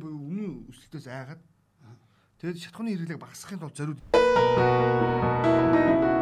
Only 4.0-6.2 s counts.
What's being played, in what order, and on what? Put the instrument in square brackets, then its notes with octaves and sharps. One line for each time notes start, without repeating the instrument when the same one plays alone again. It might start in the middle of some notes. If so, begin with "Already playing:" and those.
[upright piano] A#3 B4
B2 A#4
B2 F#4
A#3
E1
B2
A#3 E4
E4
B2
D#4
C#3 E4
F#4